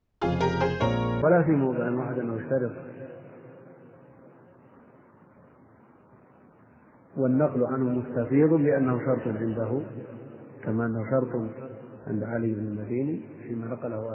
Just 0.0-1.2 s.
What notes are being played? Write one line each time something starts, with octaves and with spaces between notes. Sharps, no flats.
F1 F2 C#3 F3 F4 G#4
G4 A#4
G#4 C5
A#1 A#2 G#3 C4 A#4 C#5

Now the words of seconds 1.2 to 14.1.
ولا في موضع واحد أنه يشترط والنقل عنه مستفيض لأنه شرط عنده. كما شرط عند علي بن المديني فيما نقله